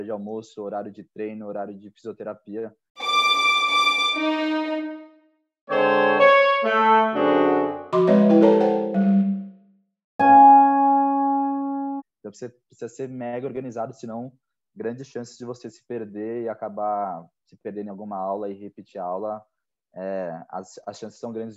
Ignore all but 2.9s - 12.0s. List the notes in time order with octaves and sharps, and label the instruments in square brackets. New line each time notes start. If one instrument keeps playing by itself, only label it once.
[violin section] D6
D6
D#4
[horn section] D3 G#3 C4 C5 C#5
C#5
A3
F#2 D3 C4 D4 F#4 G#4
[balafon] F3 F#4 D#5 B5 C6 D6
G#3 C4 B4 C#5 D#5 E5
E4 B4 G5
G4 A4 A#4 C#5 A5 A#5
C5 F#5 G5
G3
[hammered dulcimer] C#4 G#5